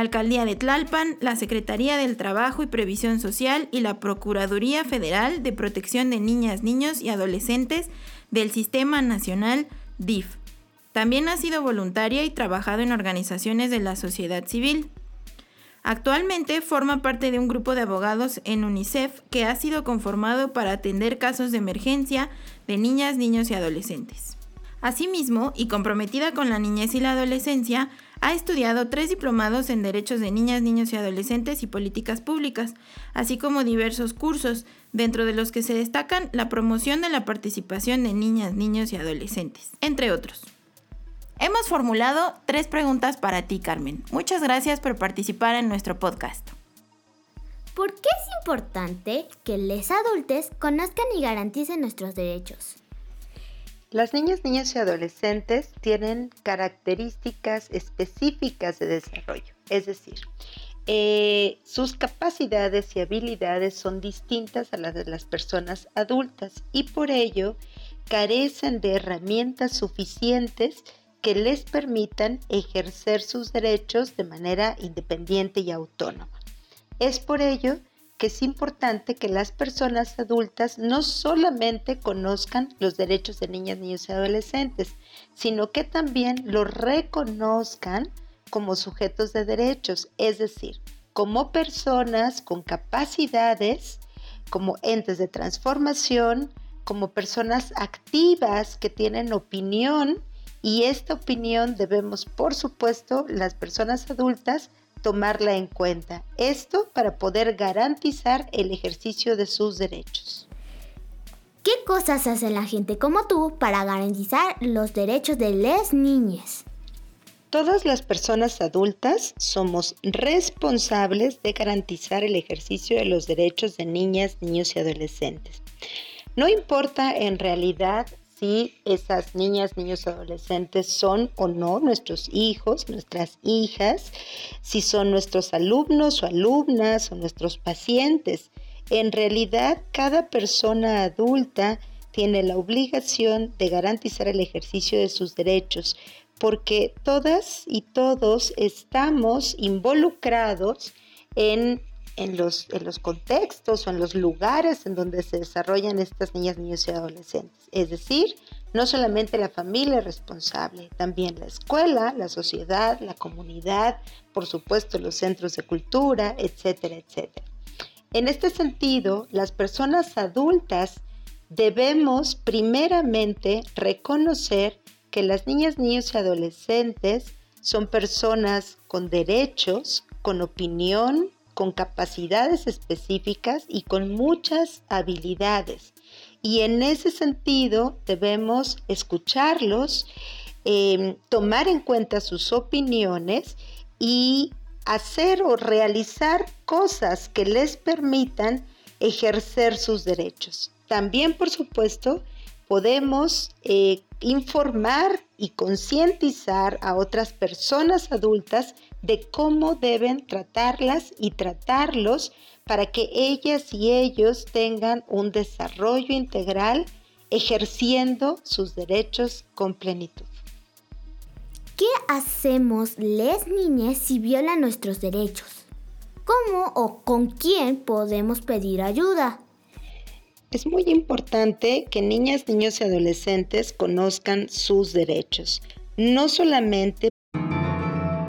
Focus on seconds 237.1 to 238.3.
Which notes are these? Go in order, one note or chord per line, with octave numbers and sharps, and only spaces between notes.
D#3 F3 G#3 B3 D#4 E4
F2 D3 G#4 B4 A5 D7
C4 F4 F#4 A#4 C#5
E1 E3 A4 E5 D7
F2 E7
A#3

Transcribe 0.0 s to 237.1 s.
Alcaldía de Tlalpan, la Secretaría del Trabajo y Previsión Social y la Procuraduría Federal de Protección de Niñas, Niños y Adolescentes del Sistema Nacional DIF. También ha sido voluntaria y trabajado en organizaciones de la sociedad civil. Actualmente forma parte de un grupo de abogados en UNICEF que ha sido conformado para atender casos de emergencia de niñas, niños y adolescentes. Asimismo, y comprometida con la niñez y la adolescencia, ha estudiado tres diplomados en Derechos de Niñas, Niños y Adolescentes y Políticas Públicas, así como diversos cursos, dentro de los que se destacan la promoción de la participación de niñas, niños y adolescentes, entre otros. Hemos formulado tres preguntas para ti, Carmen. Muchas gracias por participar en nuestro podcast. ¿Por qué es importante que los adultos conozcan y garanticen nuestros derechos? Las niñas, niños y adolescentes tienen características específicas de desarrollo, es decir, eh, sus capacidades y habilidades son distintas a las de las personas adultas y por ello carecen de herramientas suficientes que les permitan ejercer sus derechos de manera independiente y autónoma. Es por ello que es importante que las personas adultas no solamente conozcan los derechos de niñas, niños y adolescentes, sino que también los reconozcan como sujetos de derechos, es decir, como personas con capacidades, como entes de transformación, como personas activas que tienen opinión y esta opinión debemos, por supuesto, las personas adultas, tomarla en cuenta. Esto para poder garantizar el ejercicio de sus derechos. ¿Qué cosas hace la gente como tú para garantizar los derechos de las niñas? Todas las personas adultas somos responsables de garantizar el ejercicio de los derechos de niñas, niños y adolescentes. No importa en realidad si esas niñas, niños, adolescentes son o no nuestros hijos, nuestras hijas, si son nuestros alumnos o alumnas o nuestros pacientes. En realidad, cada persona adulta tiene la obligación de garantizar el ejercicio de sus derechos, porque todas y todos estamos involucrados en en los, en los contextos o en los lugares en donde se desarrollan estas niñas, niños y adolescentes. Es decir, no solamente la familia es responsable, también la escuela, la sociedad, la comunidad, por supuesto los centros de cultura, etcétera, etcétera. En este sentido, las personas adultas debemos primeramente reconocer que las niñas, niños y adolescentes son personas con derechos, con opinión, con capacidades específicas y con muchas habilidades. Y en ese sentido debemos escucharlos, em, tomar en cuenta sus opiniones y hacer o realizar cosas que les permitan ejercer sus derechos. También, por supuesto, podemos eh, informar y concientizar a otras personas adultas de cómo deben tratarlas y tratarlos para que ellas y ellos tengan un desarrollo integral ejerciendo sus derechos con plenitud. ¿Qué hacemos las niñas si violan nuestros derechos? ¿Cómo o con quién podemos pedir ayuda? Es muy importante que niñas, niños y adolescentes conozcan sus derechos. No solamente